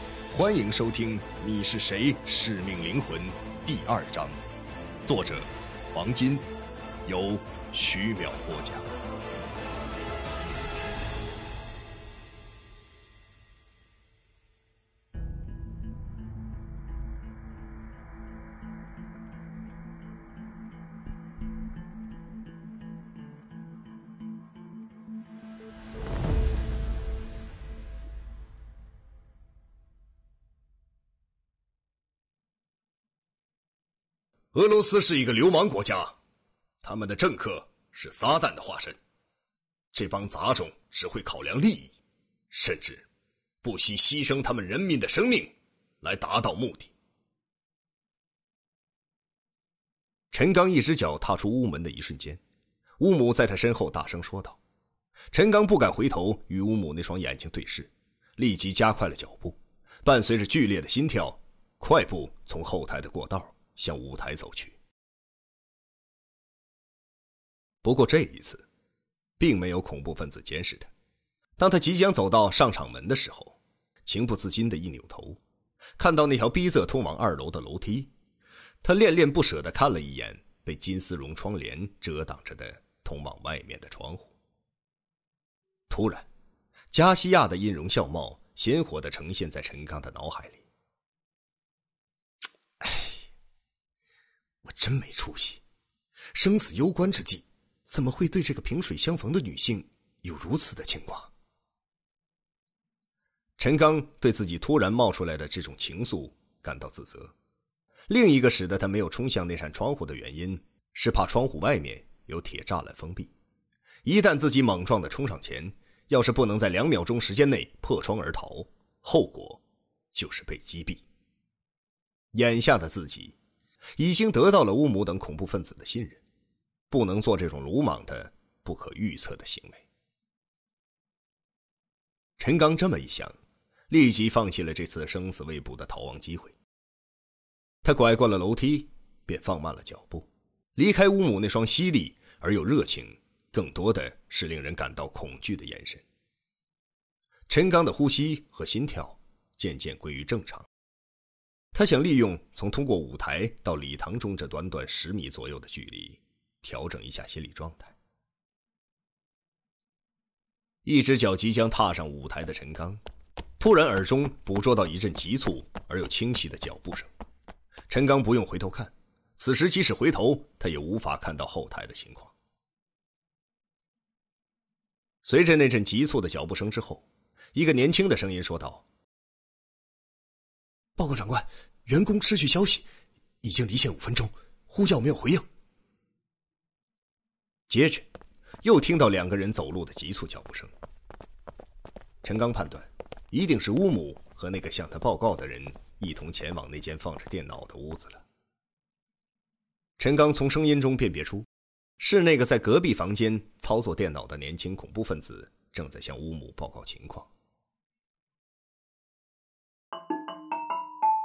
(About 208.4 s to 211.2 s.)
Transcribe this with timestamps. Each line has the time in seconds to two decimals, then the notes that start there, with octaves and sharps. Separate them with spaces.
209.93 C6
210.10 D#4
210.28 C6
210.52 A#5
210.70 B5
211.02 A5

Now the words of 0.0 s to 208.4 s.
欢迎收听《你是谁？使命灵魂》第二章，作者王金，由。徐淼播讲。俄罗斯是一个流氓国家。他们的政客是撒旦的化身，这帮杂种只会考量利益，甚至不惜牺牲他们人民的生命来达到目的。陈刚一只脚踏出屋门的一瞬间，乌母在他身后大声说道：“陈刚不敢回头与乌母那双眼睛对视，立即加快了脚步，伴随着剧烈的心跳，快步从后台的过道向舞台走去。”不过这一次，并没有恐怖分子监视他。当他即将走到上场门的时候，情不自禁的一扭头，看到那条逼仄通往二楼的楼梯，他恋恋不舍的看了一眼被金丝绒窗帘遮挡着的通往外面的窗户。突然，加西亚的音容笑貌鲜活的呈现在陈刚的脑海里。我真没出息，生死攸关之际。怎么会对这个萍水相逢的女性有如此的牵挂？陈刚对自己突然冒出来的这种情愫感到自责。另一个使得他没有冲向那扇窗户的原因，是怕窗户外面有铁栅栏封闭，一旦自己莽撞的冲上前，要是不能在两秒钟时间内破窗而逃，后果就是被击毙。眼下的自己，已经得到了乌姆等恐怖分子的信任。不能做这种鲁莽的、不可预测的行为。陈刚这么一想，立即放弃了这次生死未卜的逃亡机会。他拐过了楼梯，便放慢了脚步，离开乌姆那双犀利而又热情，更多的是令人感到恐惧的眼神。陈刚的呼吸和心跳渐渐归于正常。他想利用从通过舞台到礼堂中这短短十米左右的距离。调整一下心理状态。一只脚即将踏上舞台的陈刚，突然耳中捕捉到一阵急促而又清晰的脚步声。陈刚不用回头看，此时即使回头，他也无法看到后台的情况。随着那阵急促的脚步声之后，一个年轻的声音说道：“报告长官，员工失去消息，已经离线五分钟，呼叫没有回应。”接着，又听到两个人走路的急促脚步声。陈刚判断，一定是乌姆和那个向他报告的人一同前往那间放着电脑的屋子了。陈刚从声音中辨别出，是那个在隔壁房间操作电脑的年轻恐怖分子正在向乌姆报告情况。